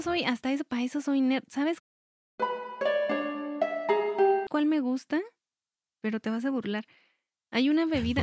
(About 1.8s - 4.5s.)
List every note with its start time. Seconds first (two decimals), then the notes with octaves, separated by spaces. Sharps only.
2.39 B4 B5
2.81 C#5 D5
3.09 D4 C#5
3.61 E5
3.89 G#4 A#5
4.18 G4